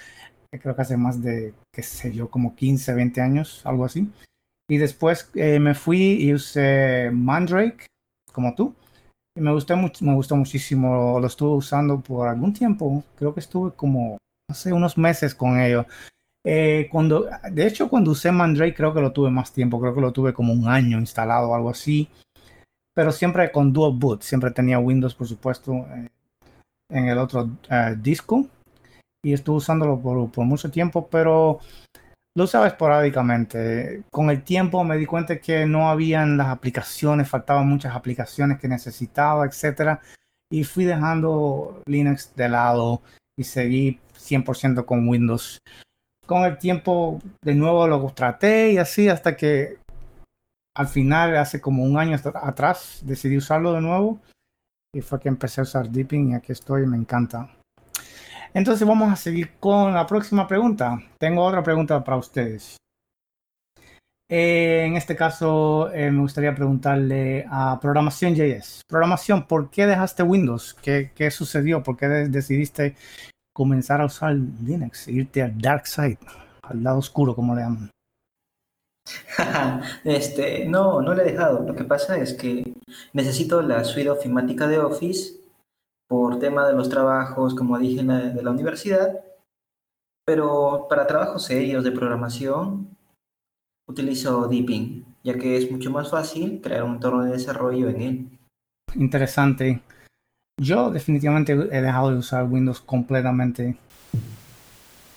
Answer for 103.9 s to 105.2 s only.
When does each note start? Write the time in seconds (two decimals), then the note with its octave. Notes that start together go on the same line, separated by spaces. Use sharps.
104.14 A2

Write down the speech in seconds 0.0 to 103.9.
creo que hace más de, qué sé yo, como 15, 20 años, algo así. Y después me fui y usé Mandrake, como tú. Y me gustó, me gustó muchísimo, lo estuve usando por algún tiempo. Creo que estuve como, sé, unos meses con ello. Eh, cuando, de hecho, cuando usé Mandrake creo que lo tuve más tiempo, creo que lo tuve como un año instalado o algo así. Pero siempre con dual boot, siempre tenía Windows, por supuesto, eh, en el otro disco y estuve usándolo por, mucho tiempo, pero lo usaba esporádicamente. Con el tiempo me di cuenta que no habían las aplicaciones, faltaban muchas aplicaciones que necesitaba, etcétera, y fui dejando Linux de lado y seguí 100% con Windows. Con el tiempo de nuevo lo traté y así hasta que al final, hace como un año atrás, decidí usarlo de nuevo y fue que empecé a usar Deepin y aquí estoy, me encanta. Entonces vamos a seguir con la próxima pregunta. Tengo otra pregunta para ustedes. Eh, en este caso, eh, me gustaría preguntarle a Programación JS. Programación, ¿por qué dejaste Windows? ¿Qué, qué sucedió? ¿Por qué decidiste comenzar a usar Linux, irte al dark side, al lado oscuro, como le llaman? este, no, no le he dejado. Lo que pasa es que necesito la suite ofimática de Office por tema de los trabajos, como dije, de la universidad. Pero para trabajos serios de programación, utilizo Deepin, ya que es mucho más fácil crear un entorno de desarrollo en él. Interesante. Yo definitivamente he dejado de usar Windows completamente.